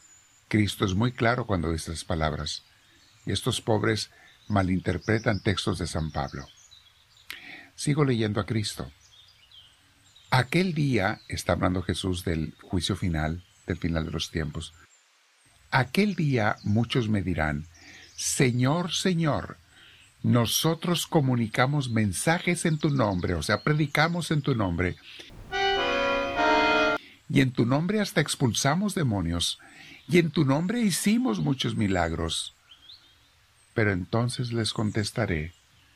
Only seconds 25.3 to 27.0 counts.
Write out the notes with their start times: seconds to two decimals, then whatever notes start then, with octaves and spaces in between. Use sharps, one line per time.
25.52 G4 F#5
25.77 B3 C#4 F4
26.37 D3 D#4 F5